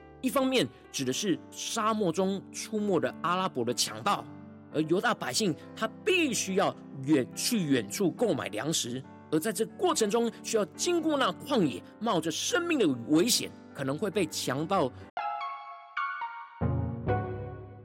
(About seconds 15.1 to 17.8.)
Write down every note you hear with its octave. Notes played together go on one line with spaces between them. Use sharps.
F5 G#5 E6
C#6
C#6 D6 F6 F#6 C#7
A#5
F2 A#2 C#3
C#2 G#2 F#4 B4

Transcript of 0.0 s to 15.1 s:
一方面指的是沙漠中出没的阿拉伯的强盗，而犹大百姓他必须要远去远处购买粮食，而在这过程中需要经过那旷野，冒着生命的危险，可能会被强盗